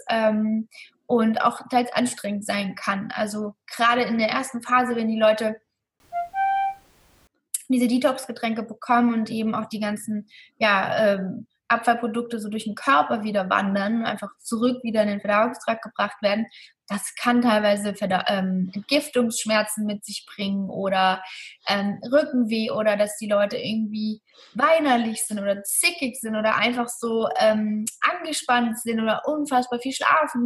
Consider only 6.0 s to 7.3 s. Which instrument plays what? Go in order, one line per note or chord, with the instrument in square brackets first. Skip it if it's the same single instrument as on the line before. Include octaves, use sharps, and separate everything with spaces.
[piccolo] F5
G5